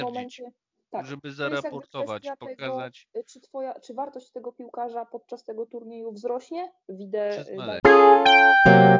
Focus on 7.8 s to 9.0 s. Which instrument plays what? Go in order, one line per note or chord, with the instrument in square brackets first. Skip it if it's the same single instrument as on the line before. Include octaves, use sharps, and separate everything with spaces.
[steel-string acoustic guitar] C#4 F4 A4 [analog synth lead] G#4
[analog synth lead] G5
[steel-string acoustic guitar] C3 F#3 A#3